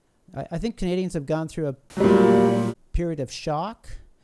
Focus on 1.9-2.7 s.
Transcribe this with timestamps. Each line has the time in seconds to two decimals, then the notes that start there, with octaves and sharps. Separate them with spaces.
1.97 F#3
2.00 G3
2.04 A#2